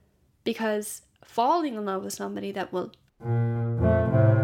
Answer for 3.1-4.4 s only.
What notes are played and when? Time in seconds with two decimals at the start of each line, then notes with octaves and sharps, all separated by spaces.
3.22 A#2
3.78 F2 A3
4.10 A2 C3